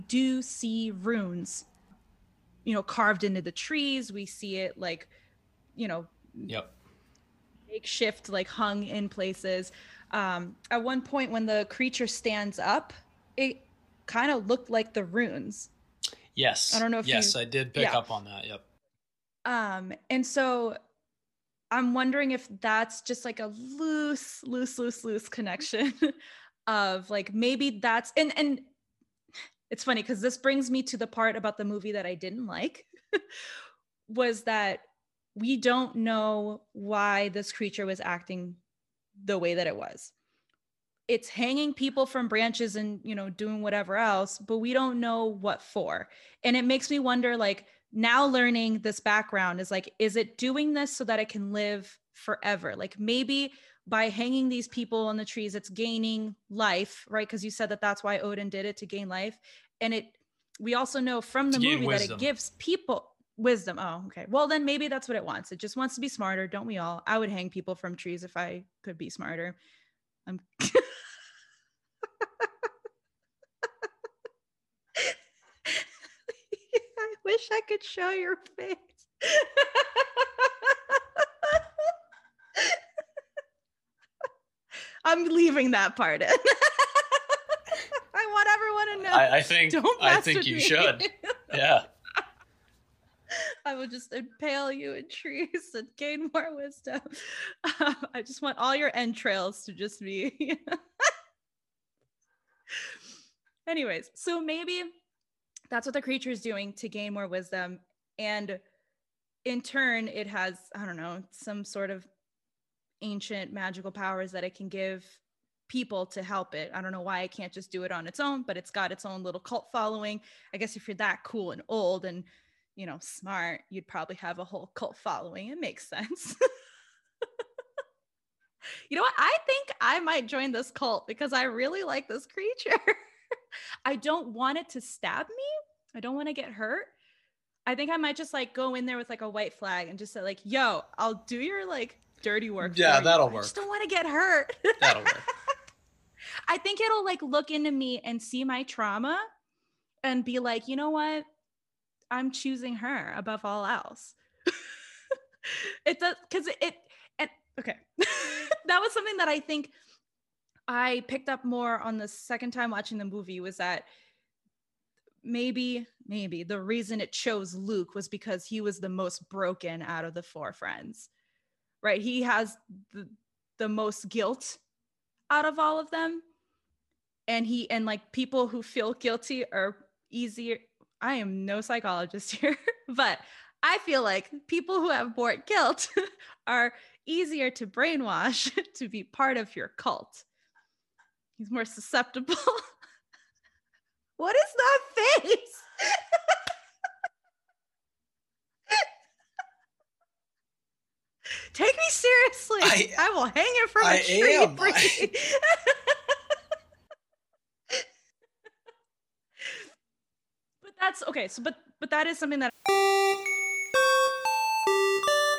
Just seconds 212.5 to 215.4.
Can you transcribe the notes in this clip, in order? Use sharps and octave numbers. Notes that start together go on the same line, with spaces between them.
G4 G5
C#7
C5 C#6 G6
A5
G4
D5 D6